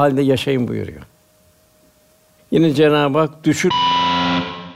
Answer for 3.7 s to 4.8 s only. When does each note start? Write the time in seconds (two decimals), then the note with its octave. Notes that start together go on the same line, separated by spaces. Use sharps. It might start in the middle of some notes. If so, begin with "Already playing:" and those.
3.71 F2 B5